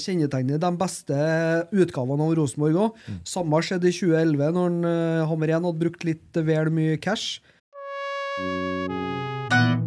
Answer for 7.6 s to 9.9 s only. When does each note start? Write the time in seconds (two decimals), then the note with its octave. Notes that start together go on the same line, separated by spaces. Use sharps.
7.75 C#5
8.38 F#2
8.89 C3 G#4
9.50 A#2 D#3 E3 B3 E4 D5 D#5 F#5